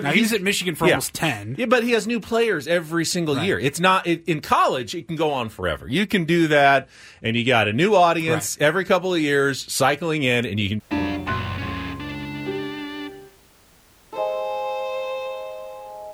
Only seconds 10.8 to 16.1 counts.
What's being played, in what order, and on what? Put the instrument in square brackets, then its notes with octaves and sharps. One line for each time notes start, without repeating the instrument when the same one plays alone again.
[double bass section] F1 C2 F#3 [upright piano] D4 [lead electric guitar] F5 B5
[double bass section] F#1 A#2 [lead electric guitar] C#2 [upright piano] C6 F#6
[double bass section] C#2 [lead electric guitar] F3 C#4
[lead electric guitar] D4
[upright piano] G4
[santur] G#3 A4 [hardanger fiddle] C5